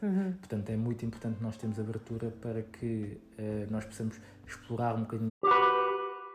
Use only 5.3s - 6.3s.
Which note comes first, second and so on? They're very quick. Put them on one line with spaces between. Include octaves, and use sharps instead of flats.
G4 F#4 B4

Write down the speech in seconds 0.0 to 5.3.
Uhum. Portanto, é muito importante nós termos abertura para que uh, nós possamos explorar um bocadinho